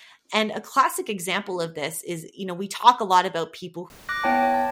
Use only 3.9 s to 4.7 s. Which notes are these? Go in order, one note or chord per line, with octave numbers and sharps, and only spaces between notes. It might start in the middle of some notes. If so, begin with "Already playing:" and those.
D6 F#6 A#6
B3 E4 C#5 G5 A5
C#5
A5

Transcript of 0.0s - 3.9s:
And a classic example of this is, you know, we talk a lot about people